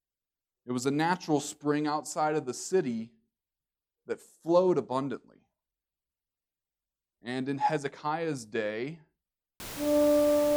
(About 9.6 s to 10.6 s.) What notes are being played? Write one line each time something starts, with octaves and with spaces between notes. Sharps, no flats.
D4